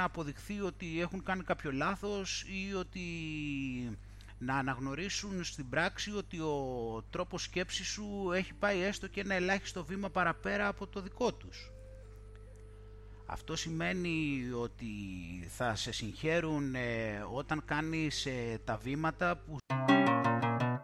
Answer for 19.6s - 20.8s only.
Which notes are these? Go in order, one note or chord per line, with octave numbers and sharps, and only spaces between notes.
C3
G3 C#4
A#2
A#2
A#2
B2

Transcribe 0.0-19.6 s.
αποδειχθεί ότι έχουν κάνει κάποιο λάθος ή ότι να αναγνωρίσουν στην πράξη ότι ο τρόπος σκέψης σου έχει πάει έστω και ένα ελάχιστο βήμα παραπέρα από το δικό τους. Αυτό σημαίνει ότι θα σε συγχαίρουν ε, όταν κάνεις ε, τα βήματα που